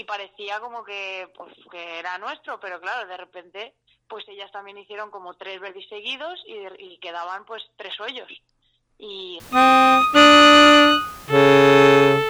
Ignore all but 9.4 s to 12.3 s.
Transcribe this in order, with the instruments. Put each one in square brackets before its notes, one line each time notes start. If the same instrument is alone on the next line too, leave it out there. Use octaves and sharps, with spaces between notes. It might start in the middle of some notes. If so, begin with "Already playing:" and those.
[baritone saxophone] C4 [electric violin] D#6
[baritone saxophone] D4 [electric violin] D#6 F#6
[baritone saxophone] C#3 [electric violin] A4